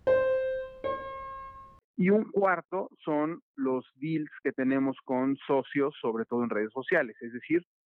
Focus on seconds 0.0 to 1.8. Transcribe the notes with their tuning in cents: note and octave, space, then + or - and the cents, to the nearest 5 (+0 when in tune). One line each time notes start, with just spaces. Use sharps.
C5 -5
C5 +45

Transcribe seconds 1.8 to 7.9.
y un cuarto son los deals que tenemos con socios, sobre todo en redes sociales, es decir,